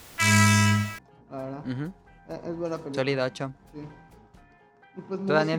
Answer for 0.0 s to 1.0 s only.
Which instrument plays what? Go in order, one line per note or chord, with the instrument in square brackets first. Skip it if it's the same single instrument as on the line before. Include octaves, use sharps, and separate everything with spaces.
[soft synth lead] G#2 [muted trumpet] E4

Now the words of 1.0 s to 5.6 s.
la verdad. Ujú, Es, es buena película. Sólido 8. Sí. Y pues ¿Tú, Daniel?